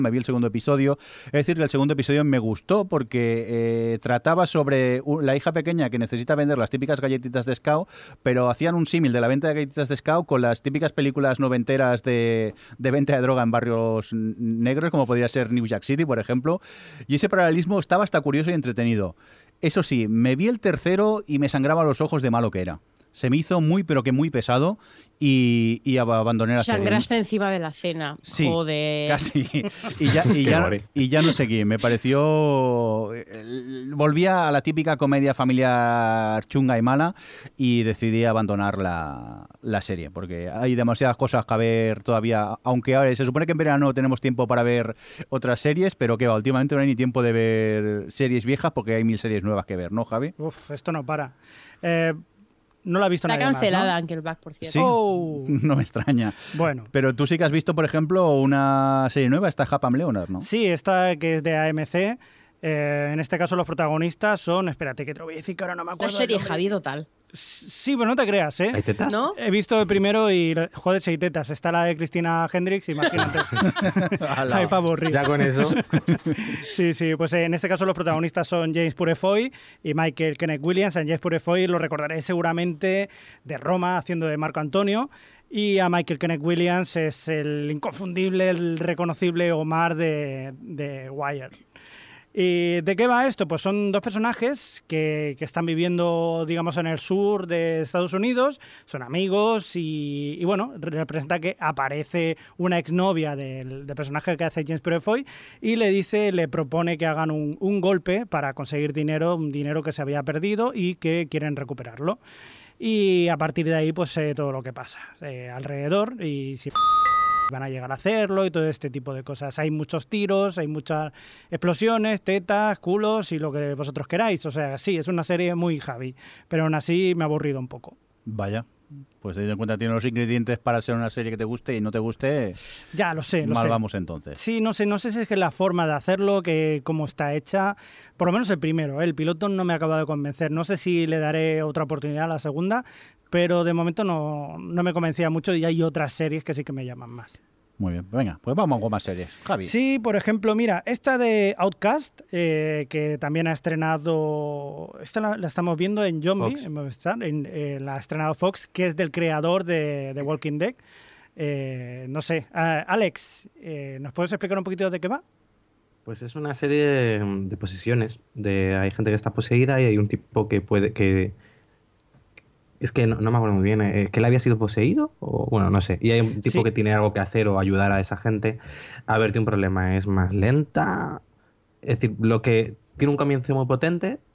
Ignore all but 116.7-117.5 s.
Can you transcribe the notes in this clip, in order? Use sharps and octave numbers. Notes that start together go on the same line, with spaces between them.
D#6
B6